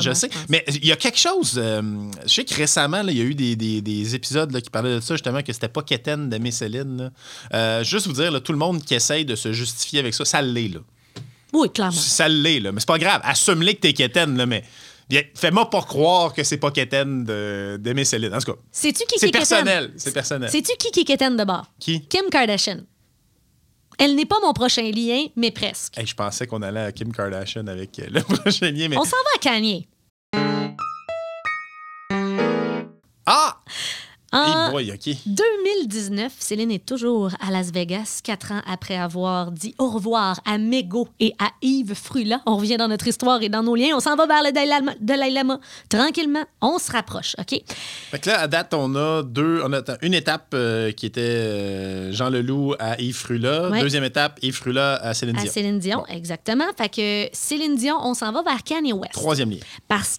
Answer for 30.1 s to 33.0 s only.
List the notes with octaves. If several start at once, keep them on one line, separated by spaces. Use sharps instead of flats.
D3 G#3
D#6 E6
E5
D#6 A#6 C#7
G3 G4
E3 A3 B3 G#4 A#4 D5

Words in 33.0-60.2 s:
Ah! En Hey boy, OK. 2019, Céline est toujours à Las Vegas, quatre ans après avoir dit au revoir à Mego et à Yves Frula. On revient dans notre histoire et dans nos liens. On s'en va vers le Dalai Lama. Tranquillement, on se rapproche, OK? Fait que là, à date, on a deux. On a une étape euh, qui était euh, Jean Leloup à Yves Frula. Ouais. Deuxième étape, Yves Frula à Céline À Dion. Céline Dion, exactement. Fait que Céline Dion, on s'en va vers Kanye West. Troisième lien. Parce